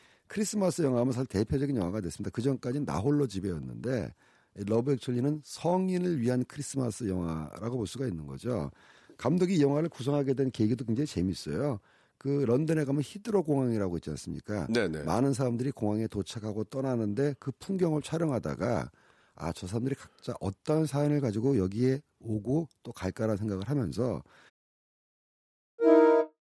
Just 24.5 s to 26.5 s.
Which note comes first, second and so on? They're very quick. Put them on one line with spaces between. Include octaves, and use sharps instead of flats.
A#4 E4 D#4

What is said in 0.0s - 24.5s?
크리스마스 영화하면 사실 대표적인 영화가 됐습니다. 그 전까지는 나홀로 집에였는데 이 러브 액츄얼리는 성인을 위한 크리스마스 영화라고 볼 수가 있는 거죠. 감독이 이 영화를 구성하게 된 계기도 굉장히 재밌어요. 그 런던에 가면 히드로 공항이라고 있지 않습니까? 네네. 많은 사람들이 공항에 도착하고 떠나는데 그 풍경을 촬영하다가 아 저 사람들이 각자 어떤 사연을 가지고 여기에 오고 또 갈까라는 생각을 하면서